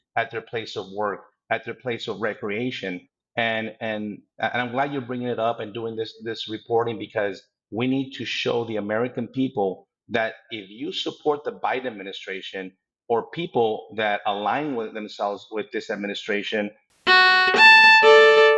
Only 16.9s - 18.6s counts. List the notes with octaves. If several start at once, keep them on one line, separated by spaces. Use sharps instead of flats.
F#4
A5
A4 D5